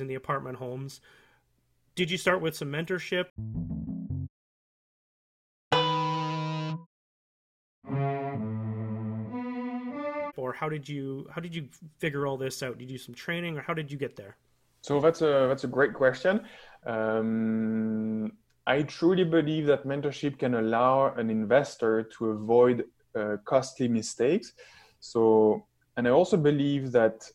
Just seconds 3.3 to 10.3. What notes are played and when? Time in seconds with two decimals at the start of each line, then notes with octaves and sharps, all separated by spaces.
3.38 A2
3.54 G1 E3 F3 B3
3.69 D2 E3 A3 C4
3.87 F3 G#3 C4
4.09 F#2 C#3 C4
5.72 D#3 B4
7.89 C#3
8.41 A2
9.31 B3
9.96 D4